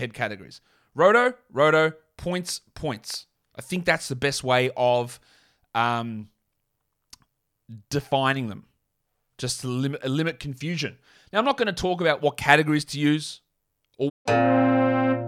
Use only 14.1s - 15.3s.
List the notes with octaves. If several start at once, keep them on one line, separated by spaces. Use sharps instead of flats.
A#2 C4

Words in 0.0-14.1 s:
head categories. Roto, roto, points, points. I think that's the best way of um, defining them just to limit, limit confusion. Now, I'm not going to talk about what categories to use or